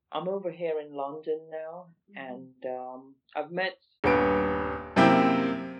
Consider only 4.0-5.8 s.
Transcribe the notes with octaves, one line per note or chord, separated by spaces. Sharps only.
D#1 G2 B3 D7
F#2 C3 A#3 C4 E4 G5